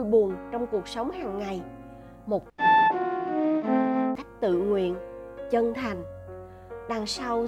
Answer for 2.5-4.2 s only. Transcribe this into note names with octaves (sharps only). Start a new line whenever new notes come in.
A5
F4 F#4
D#4
A3 C4